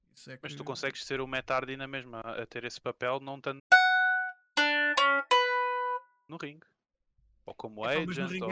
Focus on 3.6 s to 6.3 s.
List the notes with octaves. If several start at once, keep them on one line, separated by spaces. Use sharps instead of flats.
F#5
D4
C#4
B4